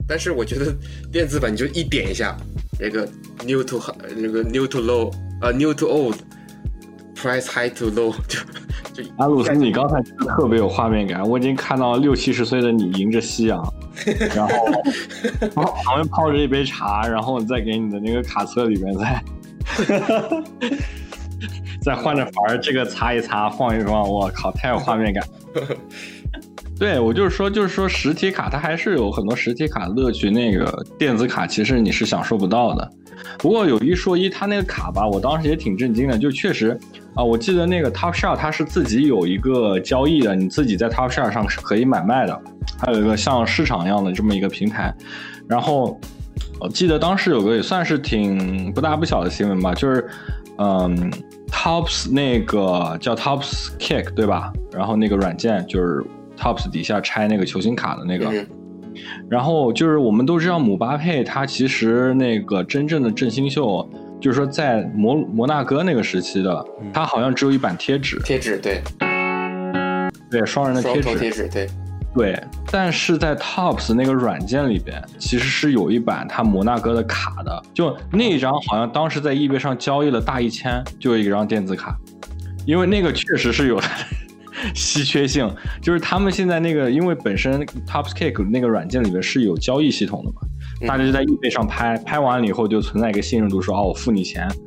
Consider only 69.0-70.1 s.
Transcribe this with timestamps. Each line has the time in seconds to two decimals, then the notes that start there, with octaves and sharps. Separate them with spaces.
69.01 F#3 C#4 F#4 A4
69.74 F#3 C#4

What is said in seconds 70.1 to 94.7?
对双人的贴纸，贴纸对，对。但是在 Tops 那个软件里边，其实是有一版他摩纳哥的卡的，就那一张好像当时在 eBay 上交易了大一千，就有一张电子卡，因为那个确实是有稀缺性，就是他们现在那个，因为本身 Topscake 那个软件里面是有交易系统的嘛，嗯大家就在 eBay 上拍，拍完了以后就存在一个信任度，说哦，我付你钱，